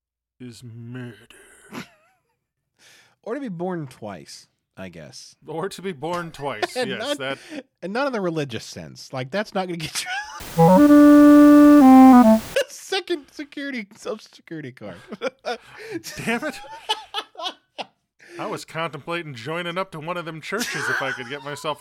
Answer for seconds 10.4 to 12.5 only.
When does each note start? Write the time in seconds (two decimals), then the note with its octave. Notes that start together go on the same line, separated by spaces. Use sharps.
10.58 E3
10.68 F#3
10.78 D4
10.88 D4
11.82 C4
12.13 B3
12.23 A3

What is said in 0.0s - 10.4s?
is murder. or to be born twice, I guess, Or to be born twice. Yes, not- that and not in the religious sense. Like, that's not going to get you